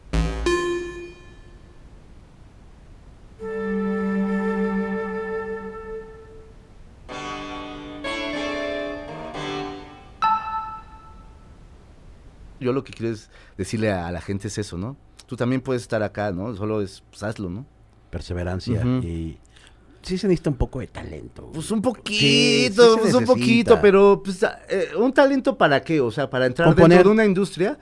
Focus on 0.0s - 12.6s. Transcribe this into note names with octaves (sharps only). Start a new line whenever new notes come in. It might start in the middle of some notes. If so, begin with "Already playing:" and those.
A1
F4
G3 A4
B2 D3 G3
A3 D4 E4 C#5
A3 C4 G#4 D5
D#2 A#3
D3 F#3 B3 G4
A5 E6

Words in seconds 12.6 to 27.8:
Yo lo que quiero es decirle a la gente es eso, ¿no? tú también puedes estar acá, ¿no? Solo es, pues hazlo, ¿no? Perseverancia y sí se necesita un poco de talento. Pues un poquito, pues un poquito, pero pues, eh, un talento para qué, o sea, para entrar dentro de una industria.